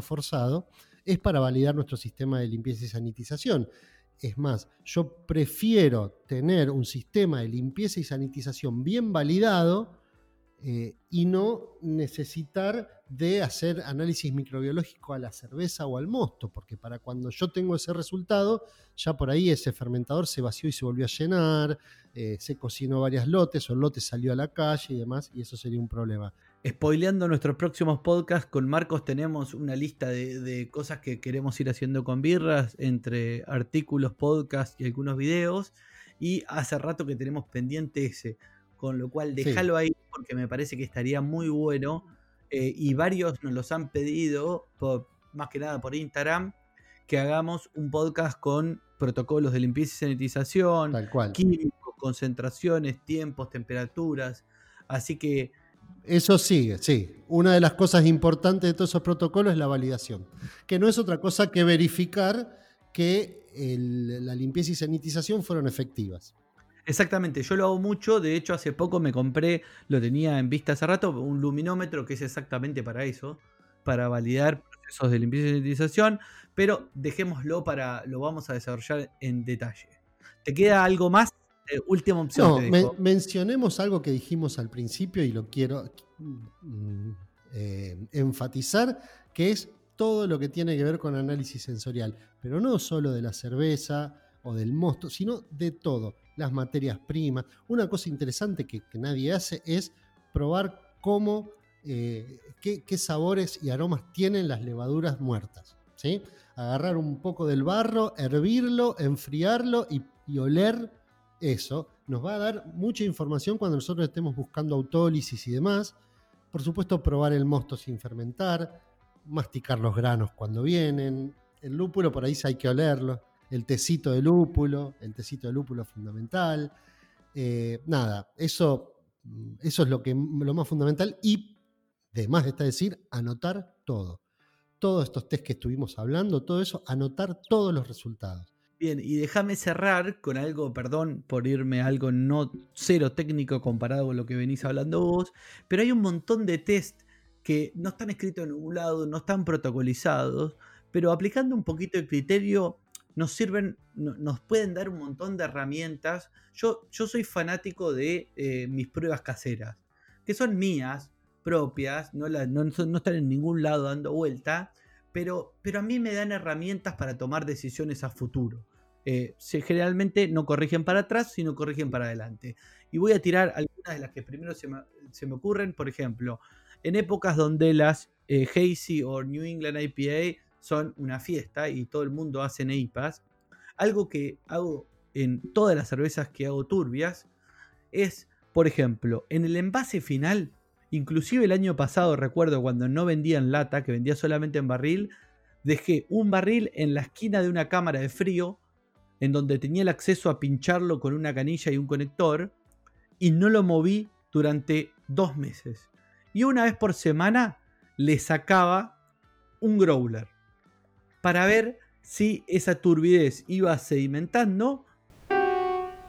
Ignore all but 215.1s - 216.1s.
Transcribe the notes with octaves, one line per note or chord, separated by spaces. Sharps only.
F#4 G4